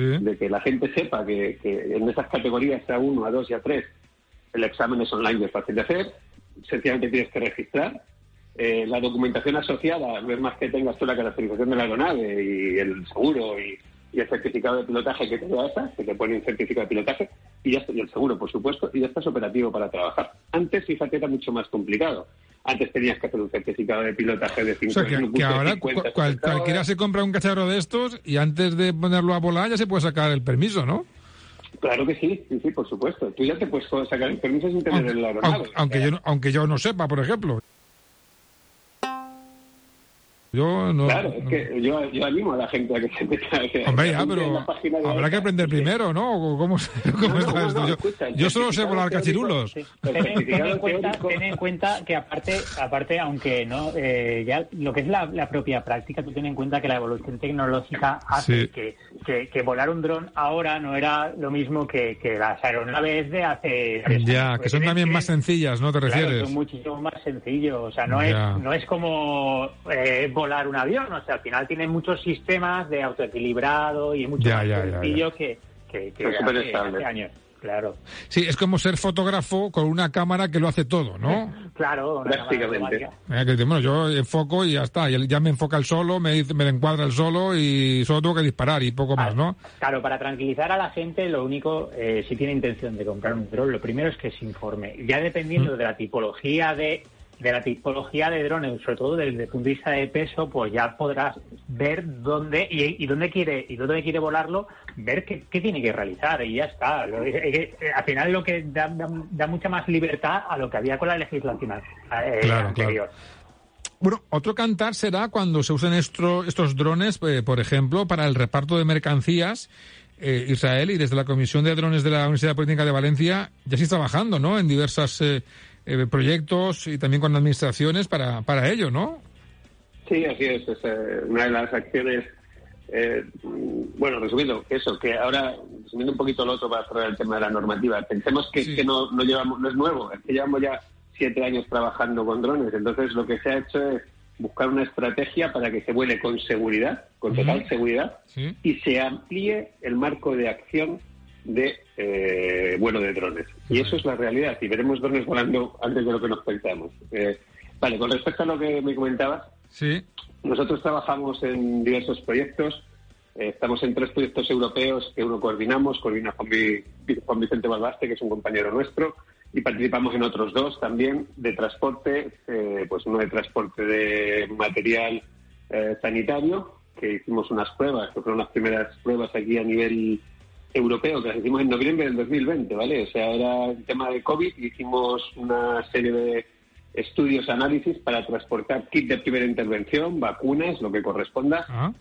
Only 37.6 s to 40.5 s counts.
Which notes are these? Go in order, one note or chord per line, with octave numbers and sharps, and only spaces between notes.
C4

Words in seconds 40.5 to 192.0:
Yo no, Claro, es no- que yo, yo animo a la gente a que se meta. que- Hombre, ya, pero habrá que aprender que- primero, ¿no? ¿O ¿Cómo, cómo No, está no, esto? no, yo, escucha, el yo solo sé volar cachirulos. Sí. Ten, en- cuenta, teórico- ten en cuenta que aparte, aparte aunque no eh, ya lo que es la, la propia práctica, tú ten en cuenta que la evolución tecnológica hace Sí. que, que, que volar un dron ahora no era lo mismo que, que las aeronaves de hace Ya, años. que son Tienen- también más tienen- sencillas, ¿no? ¿Te Claro, refieres? son muchísimo más sencillo. O sea, no Ya. es, no es como eh, volar un avión. O sea, al final tiene muchos sistemas de autoequilibrado y es mucho Ya, más ya, sencillo ya. que, que, que hace, hace años. Claro. Sí, es como ser fotógrafo con una cámara que lo hace todo, ¿no? Claro, prácticamente. bueno, yo enfoco y ya está. Ya me enfoca el solo, me, me encuadra el solo y solo tengo que disparar y poco más, ¿no? Claro, para tranquilizar a la gente, lo único, eh, si tiene intención de comprar un dron, lo primero es que se informe. Ya dependiendo mm. de la tipología de de la tipología de drones, sobre todo desde el punto de vista de peso, pues ya podrás ver dónde y, dónde quiere y dónde quiere volarlo, ver qué, tiene que realizar y ya está. Eh, al final lo que da, mucha más libertad a lo que había con la legislación eh, anterior. Bueno, otro cantar será cuando se usen estos drones, eh, por ejemplo, para el reparto de mercancías. Israel y desde la Comisión de Drones de la Universidad Política de Valencia ya se está trabajando, ¿no? En diversas eh, proyectos y también con administraciones para, para ello, ¿no? Sí, así es. es eh, una de las acciones. Eh, bueno, resumiendo, eso, que ahora, resumiendo un poquito lo otro para cerrar el tema de la normativa, pensemos que, que no, no, llevamos, no es nuevo, es que llevamos ya siete años trabajando con drones. Entonces, lo que se ha hecho es buscar una estrategia para que se vuele con seguridad, con total seguridad, y se amplíe el marco de acción de eh, vuelo de drones. Y eso es la realidad. Y veremos drones volando antes de lo que nos pensamos. Eh, vale, con respecto a lo que me comentabas, sí. nosotros trabajamos en diversos proyectos. Eh, estamos en tres proyectos europeos que uno coordinamos, coordina Juan, Juan Vicente Balbaste, que es un compañero nuestro, y participamos en otros dos también de transporte, eh, pues uno de transporte de material sanitario, que hicimos unas pruebas, que fueron las primeras pruebas aquí a nivel europeo que las hicimos en noviembre del 2020, ¿vale? O sea, era el tema de COVID y hicimos una serie de estudios, análisis para transportar kit de primera intervención, vacunas, lo que corresponda, ah.